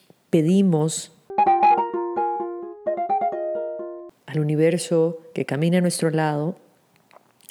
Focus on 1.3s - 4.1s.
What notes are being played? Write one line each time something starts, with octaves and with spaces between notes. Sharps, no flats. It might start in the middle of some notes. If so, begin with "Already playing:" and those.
Already playing: G4
G#5
F4 G5
G#5
A#4
A#5
F4
A#4 G#5
F4
G#4
F4 D#5
F5
G#4 G5
F5
F4 D#5
A#4
F4